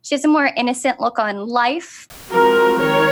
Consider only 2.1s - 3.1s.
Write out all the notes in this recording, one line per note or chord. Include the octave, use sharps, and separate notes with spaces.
F3 G#3 C4 F#4 A#4
D#3 A#4 C#5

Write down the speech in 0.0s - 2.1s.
she has a more innocent look on life